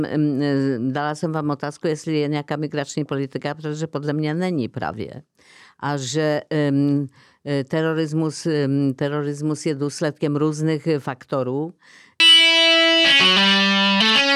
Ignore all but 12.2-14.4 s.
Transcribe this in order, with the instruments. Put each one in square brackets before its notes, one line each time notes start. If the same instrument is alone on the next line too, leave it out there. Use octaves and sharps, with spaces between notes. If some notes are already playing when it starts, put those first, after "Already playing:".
Already playing: [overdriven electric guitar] E4
C#4
F#3
G3
A3
C#4